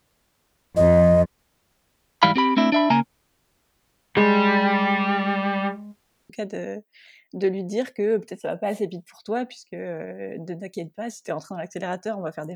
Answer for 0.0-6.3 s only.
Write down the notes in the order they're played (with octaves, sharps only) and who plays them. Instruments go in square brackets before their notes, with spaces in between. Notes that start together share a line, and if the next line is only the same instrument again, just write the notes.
[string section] F2 [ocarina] D#5
[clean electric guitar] G#2 E3 G3 F5 B5
C4 G4 B5
A3 C4 D4 E4
D4 E5 B5
C#3 A#3 G#5 A#5
[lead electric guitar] G3 [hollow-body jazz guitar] G#3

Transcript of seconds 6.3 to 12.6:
cas, de, de lui dire que peut-être ça va pas assez vite pour toi, puisque euh, ne t'inquiète pas, si t'es entré dans l'accélérateur, on va faire des